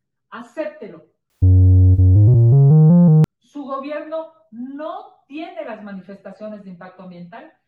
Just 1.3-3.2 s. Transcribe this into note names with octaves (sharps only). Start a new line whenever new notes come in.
F#2
F#2
G#2
B2
A#2
C#3
D#3
F3
D#3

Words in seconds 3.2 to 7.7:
Su gobierno no tiene las manifestaciones de impacto ambiental